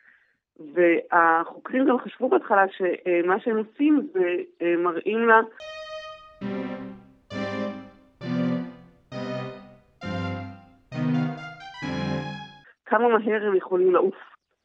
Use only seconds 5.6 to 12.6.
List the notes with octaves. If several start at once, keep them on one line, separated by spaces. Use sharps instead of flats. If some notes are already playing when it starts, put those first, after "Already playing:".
Already playing: D#5
B2 G3 C4
G#2 G3 C4 D5
C3 F3 B3 D5
C3 G3 B3 D#5
G2 F3 C4 F5
C3 D#3 B3 D#5
F5
F5
G5
B5
F2 D3 G3 C4 G#5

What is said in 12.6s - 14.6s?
כמה מהר הם יכולים לעוף.